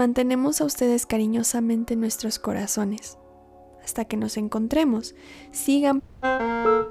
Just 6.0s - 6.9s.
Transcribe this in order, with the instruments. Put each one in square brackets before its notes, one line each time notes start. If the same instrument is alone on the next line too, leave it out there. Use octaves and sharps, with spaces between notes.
[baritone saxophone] C4
A#3
[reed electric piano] A4 E6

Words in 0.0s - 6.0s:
mantenemos a ustedes cariñosamente en nuestros corazones. Hasta que nos encontremos, sigan